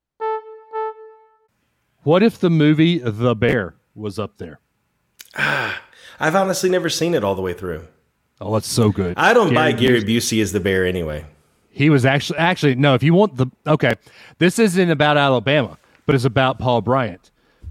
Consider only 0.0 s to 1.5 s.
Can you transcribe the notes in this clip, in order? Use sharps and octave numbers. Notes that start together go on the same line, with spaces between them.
A4
A4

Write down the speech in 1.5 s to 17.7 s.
What if the movie The Bear was up there? Ah, I've honestly never seen it all the way through. Oh, that's so good. I don't buy Gary Gary Busey as the bear anyway. He was actually actually no. If you want the okay, this isn't about Alabama, but it's about Paul Bryant.